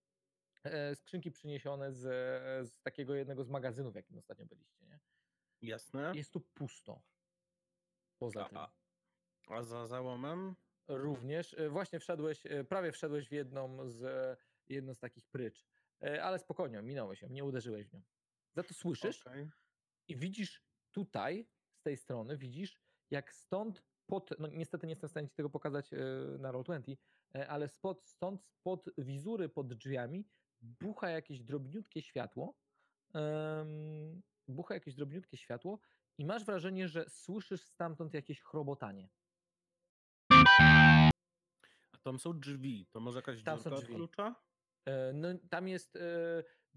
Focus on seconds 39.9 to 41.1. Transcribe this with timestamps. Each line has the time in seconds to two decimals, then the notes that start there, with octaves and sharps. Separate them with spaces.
40.31 D#2 C4 D6
40.46 B4 G5
40.59 D#2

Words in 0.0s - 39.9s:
e, skrzynki przyniesione z, z takiego jednego z magazynów, w jakim ostatnio byliście, nie? Jasne. Jest tu pusto. Poza A, tym. a, za załomem? Również e, właśnie wszedłeś, e, prawie wszedłeś w jedną z, e, jedną z takich prycz, ale spokojnie, minąłeś ją, nie uderzyłeś w nią. Za to słyszysz Okej. i widzisz tutaj, z tej strony, widzisz jak stąd pod, no niestety nie jestem w stanie ci tego pokazać na Roll20, e, ale spod, stąd spod wizury pod drzwiami bucha jakieś drobniutkie światło, em, bucha jakieś drobniutkie światło i masz wrażenie, że słyszysz stamtąd jakieś chrobotanie.